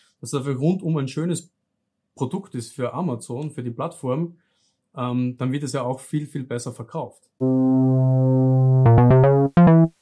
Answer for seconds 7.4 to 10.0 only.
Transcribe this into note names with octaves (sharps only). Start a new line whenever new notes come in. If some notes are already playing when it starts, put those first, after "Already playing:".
Already playing: C3
A#2
B2
C3
C#3
F3
E3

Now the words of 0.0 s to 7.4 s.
dass das einfach rundum ein schönes Produkt ist für Amazon, für die Plattform, ähm, dann wird es ja auch viel, viel besser verkauft.